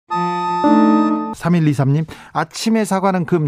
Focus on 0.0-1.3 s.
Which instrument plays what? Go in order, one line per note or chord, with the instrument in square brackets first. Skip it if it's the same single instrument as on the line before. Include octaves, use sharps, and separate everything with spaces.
[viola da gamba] F3 [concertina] A5 D#6
[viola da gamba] A3 [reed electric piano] D4 [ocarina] D#4